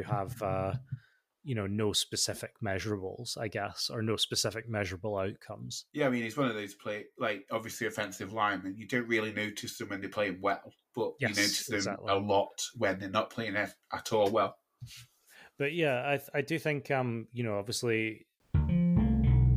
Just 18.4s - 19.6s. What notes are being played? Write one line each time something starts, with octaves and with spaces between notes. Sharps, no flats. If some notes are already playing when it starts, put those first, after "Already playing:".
D2
F3
C2 A3 A#3
B1 D3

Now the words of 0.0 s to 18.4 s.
have uh you know no specific measurables, I guess, or no specific measurable outcomes. Yeah, I mean, he's one of those play like obviously offensive linemen. You don't really notice them when they're playing well, but yes, you notice them exactly. a lot when they're not playing at all well. But yeah, I I do think um you know obviously